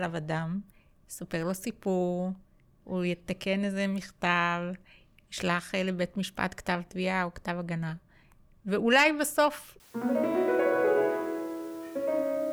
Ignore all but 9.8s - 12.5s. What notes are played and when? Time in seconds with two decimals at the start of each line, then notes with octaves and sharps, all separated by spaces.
9.94 A#3
10.01 B3
10.09 C#4
10.15 D#4
10.23 E4
10.34 F#4
10.48 B4
10.59 C#5
10.72 B4
10.84 G#4
10.97 E4
11.95 C#4
12.07 D#4